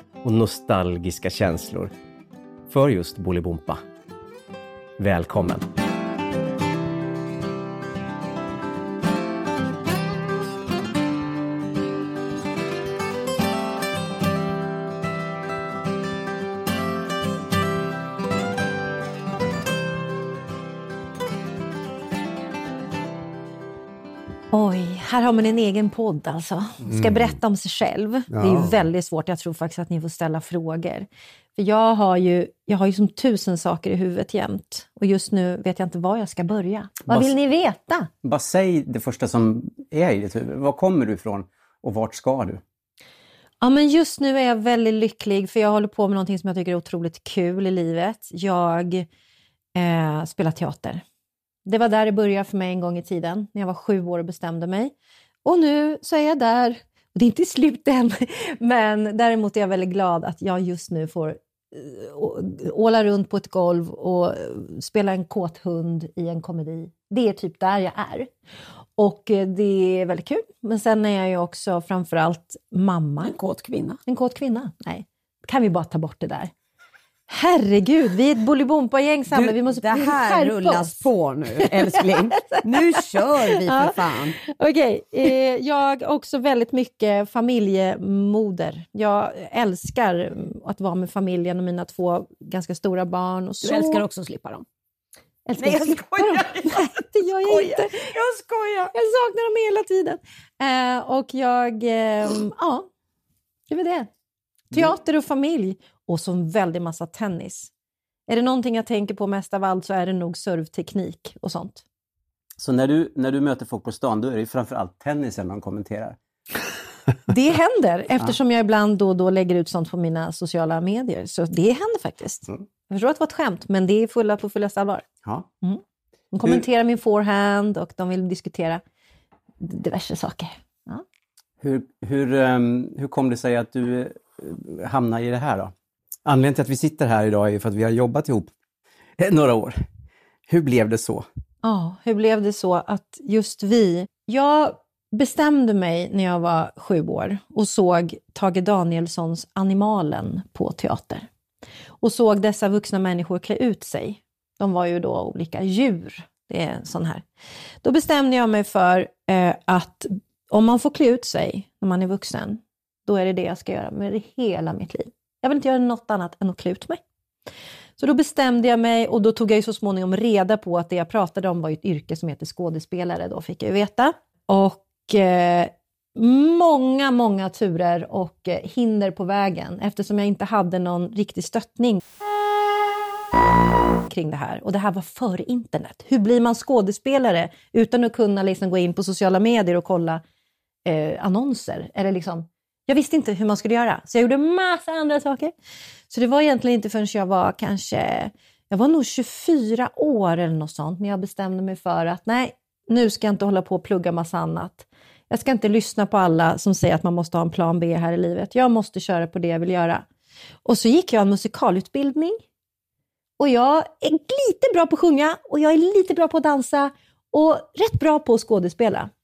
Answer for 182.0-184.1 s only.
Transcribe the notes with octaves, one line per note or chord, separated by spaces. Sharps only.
G#4
A#1 B5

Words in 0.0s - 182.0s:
och nostalgiska känslor för just Bolibompa. Välkommen! Här har man en egen podd alltså. Ska berätta om sig själv. Det är ju Ja. väldigt svårt. Jag tror faktiskt att ni får ställa frågor. För jag har ju, jag har ju som tusen saker i huvudet jämt. Och just nu vet jag inte var jag ska börja. Vad Vad- vill ni veta? Bara säg det första som är i ditt huvud. Var kommer du ifrån och vart ska du? Ja, men just nu är jag väldigt lycklig för jag håller på med någonting som jag tycker är otroligt kul i livet. Jag eh, spelar teater. Det var där det började för mig en gång i tiden, när jag var sju år och bestämde mig. Och nu så är jag där. Och det är inte slut än, men däremot är jag väldigt glad att jag just nu får eh, åla runt på ett golv och eh, spela en kåt hund i en komedi. Det är typ där jag är. Och eh, det är väldigt kul. Men sen är jag ju också framförallt mamma. En kåt kvinna. En kåt kvinna? Nej, kan vi bara ta bort det där? Herregud, vi är ett Bolibompa-gäng samlade. Vi måste det här rullas på nu, älskling. nu kör vi för fan. Okej, eh, jag också väldigt mycket familjemoder. Jag älskar att vara med familjen och mina två ganska stora barn. Och Du så älskar också att slippa dem. älskar Nej, jag skojar. Nej, det gör jag inte. Jag skojar. Jag saknar dem hela tiden. Eh, och jag, ehm, ja, det var det. Teater och familj och så en väldig massa tennis. Är det någonting jag tänker på mest av allt så är det nog servteknik och sånt. Så när du, när du möter folk på stan, då är det framförallt tennisen man kommenterar? Det händer, eftersom jag ibland då och då lägger ut sånt på mina sociala medier. Så det händer faktiskt. Mm. Jag förstår att det var ett skämt, men det är fulla på fullaste allvar. Ja. De kommenterar min forehand och de vill diskutera diverse saker. Ja. Hur, hur, ehm, hur kom det sig att du hamna i det här då? Anledningen till att vi sitter här idag är ju för att vi har jobbat ihop eh, några år. Hur blev det så? Ja, hur blev det så att just vi... Jag bestämde mig när jag var sju år och såg Tage Danielssons Animalen på teater. Och såg dessa vuxna människor klä ut sig. De var ju då olika djur. Det är en sån här. Då bestämde jag mig för eh, att om man får klä ut sig när man är vuxen, då är det det jag ska göra med hela mitt liv. Jag vill inte göra något annat än att klä ut mig. Så då bestämde jag mig och då tog jag ju så småningom reda på att det jag pratade om var ett yrke som heter skådespelare, då fick jag ju veta. Och eh, många, många turer och eh, hinder på vägen eftersom jag inte hade någon riktig stöttning